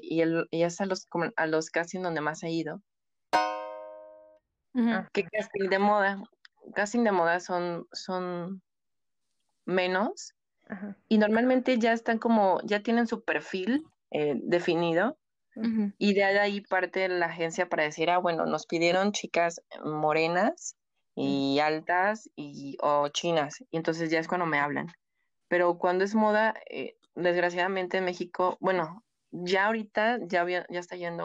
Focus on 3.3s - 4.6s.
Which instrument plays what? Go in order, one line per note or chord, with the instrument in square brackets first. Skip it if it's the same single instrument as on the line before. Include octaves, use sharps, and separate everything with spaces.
[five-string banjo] D#4 C5 F#5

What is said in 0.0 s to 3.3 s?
Y, el, y es a los, a los castings donde más he ido.